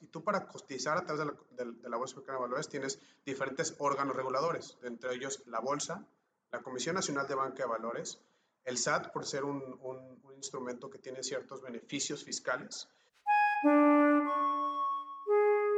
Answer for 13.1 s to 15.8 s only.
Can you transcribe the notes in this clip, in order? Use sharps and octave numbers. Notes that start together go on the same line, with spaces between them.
G#5
D4
C#6
G#4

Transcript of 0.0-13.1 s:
Y tú para cotizar a través de la, Bolsa Mexicana de Valores tienes diferentes órganos reguladores, entre ellos la Bolsa, la Comisión Nacional de Banca de Valores, el SAT por ser un, un, instrumento que tiene ciertos beneficios fiscales,